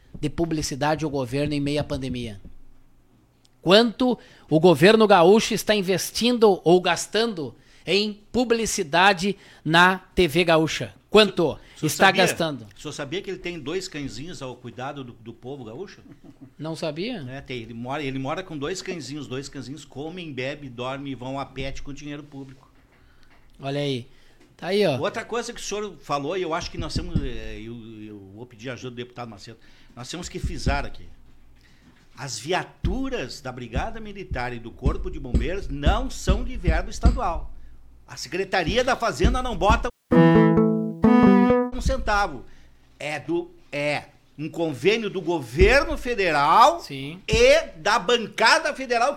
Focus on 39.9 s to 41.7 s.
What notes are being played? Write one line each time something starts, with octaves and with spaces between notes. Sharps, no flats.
E3 B3
A3
A3
A3 B3
A3
G3
B3